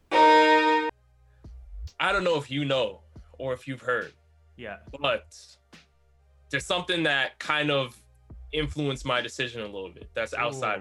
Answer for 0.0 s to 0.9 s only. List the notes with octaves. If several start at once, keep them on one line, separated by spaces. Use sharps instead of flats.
D#4 A#4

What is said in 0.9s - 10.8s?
I don't know if you know or if you've heard. Yeah. But there's something that kind of influenced my decision a little bit that's outside Ooh.